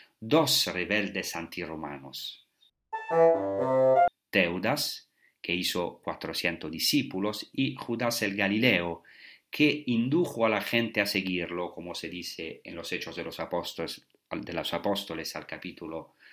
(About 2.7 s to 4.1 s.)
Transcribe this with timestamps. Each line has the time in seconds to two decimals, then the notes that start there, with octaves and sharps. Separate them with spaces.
2.93 A5
3.10 E3
3.33 G2
3.58 C3
3.94 F5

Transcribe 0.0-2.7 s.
dos rebeldes antiromanos,